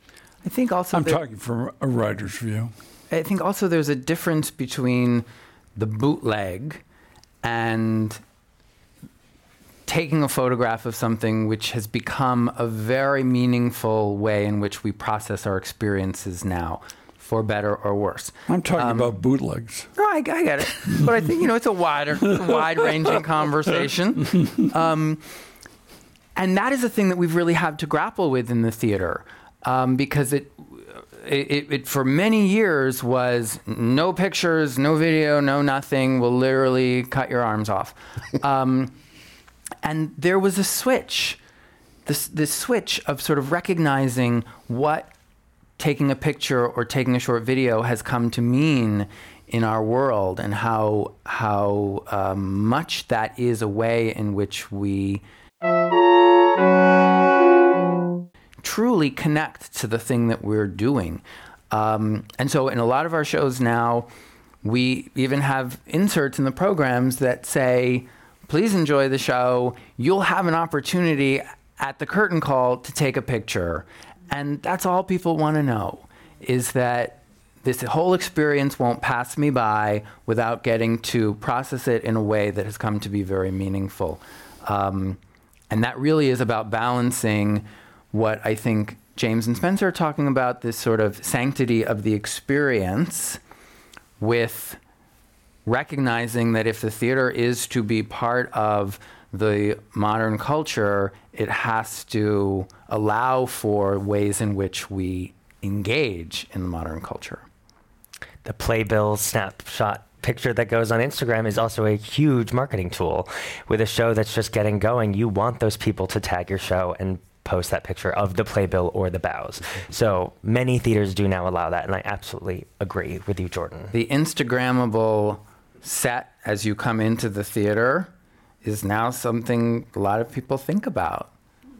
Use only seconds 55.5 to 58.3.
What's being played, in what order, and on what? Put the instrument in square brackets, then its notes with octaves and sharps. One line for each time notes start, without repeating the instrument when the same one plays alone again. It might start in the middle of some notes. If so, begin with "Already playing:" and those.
[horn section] F3 E5
[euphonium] F4 [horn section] A4 C#5 A#5
[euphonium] F#3 [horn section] C#4 F#4 B4
[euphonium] F4
F3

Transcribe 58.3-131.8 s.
truly connect to the thing that we're doing. Um, and so in a lot of our shows now, we even have inserts in the programs that say, please enjoy the show. You'll have an opportunity at the curtain call to take a picture. And that's all people want to know is that this whole experience won't pass me by without getting to process it in a way that has come to be very meaningful. Um, and that really is about balancing what I think James and Spencer are talking about this sort of sanctity of the experience with recognizing that if the theater is to be part of the modern culture, it has to allow for ways in which we engage in the modern culture. The playbill snapshot picture that goes on Instagram is also a huge marketing tool. With a show that's just getting going, you want those people to tag your show and post that picture of the playbill or the bows. So many theaters do now allow that, and I absolutely agree with you, Jordan. The Instagrammable set as you come into the theater is now something a lot of people think about.